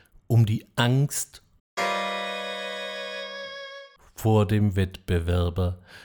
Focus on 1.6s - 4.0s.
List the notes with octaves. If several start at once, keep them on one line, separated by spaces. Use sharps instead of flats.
G3 F4 A#4 B4 C#5 D#5